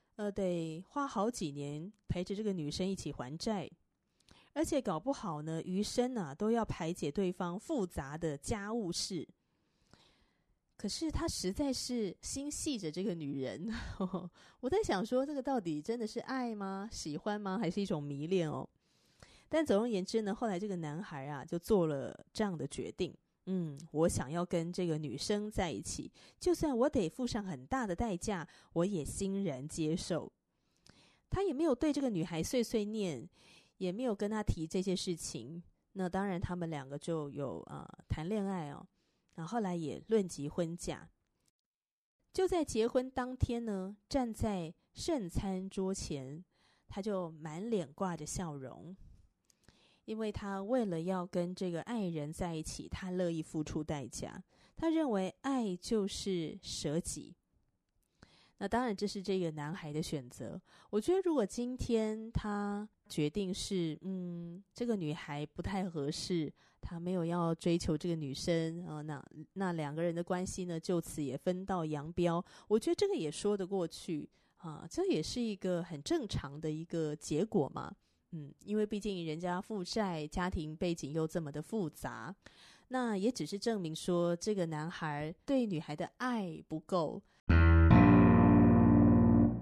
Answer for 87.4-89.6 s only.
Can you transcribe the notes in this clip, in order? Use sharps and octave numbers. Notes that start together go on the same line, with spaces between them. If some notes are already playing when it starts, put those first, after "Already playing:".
E2
A#1 G2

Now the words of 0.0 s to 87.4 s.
呃得花好几年陪着这个女生一起还债，而且搞不好呢，余生啊都要排解对方复杂的家务事。可是他实在是心系着这个女人，我在想说，这个到底真的是爱吗？喜欢吗？还是一种迷恋哦？但总而言之呢，后来这个男孩啊，就做了这样的决定。嗯，我想要跟这个女生在一起，就算我得付上很大的代价，我也欣然接受。他也没有对这个女孩碎碎念，也没有跟她提这些事情。那当然，他们两个就有啊、谈恋爱哦。那后来也论及婚嫁，就在结婚当天呢，站在圣餐桌前，他就满脸挂着笑容，因为他为了要跟这个爱人在一起，他乐意付出代价。他认为爱就是舍己。那当然，这是这个男孩的选择。我觉得，如果今天他决定是，嗯，这个女孩不太合适，他没有要追求这个女生啊，那那两个人的关系呢，就此也分道扬镳。我觉得这个也说得过去啊，这也是一个很正常的一个结果嘛。嗯，因为毕竟人家负债，家庭背景又这么的复杂，那也只是证明说，这个男孩对女孩的爱不够。